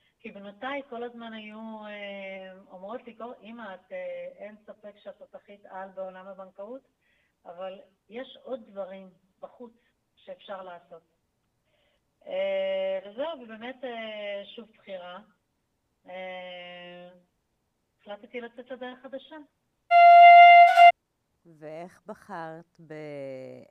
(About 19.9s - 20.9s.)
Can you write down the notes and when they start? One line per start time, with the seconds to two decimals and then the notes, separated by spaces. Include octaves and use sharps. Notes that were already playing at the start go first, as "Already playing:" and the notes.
Already playing: F5
20.67 F#5
20.75 F5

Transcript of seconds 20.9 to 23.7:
ואיך בחרת ב...